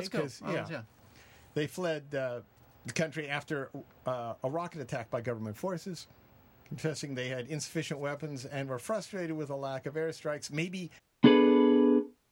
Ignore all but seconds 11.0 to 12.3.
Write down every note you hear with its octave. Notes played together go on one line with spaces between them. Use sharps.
B3 D4 G#4 A4 B4